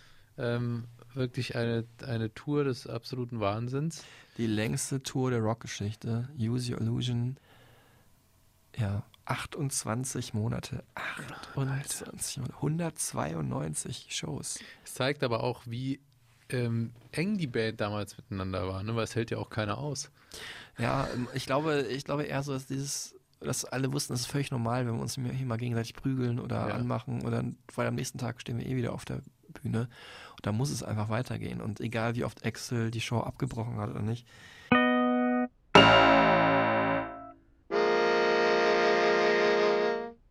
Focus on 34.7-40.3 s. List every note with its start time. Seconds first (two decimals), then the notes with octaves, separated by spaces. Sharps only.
34.72 B3 D#5
35.75 A1 E5 F5 F7
37.71 F3 G#3 A#3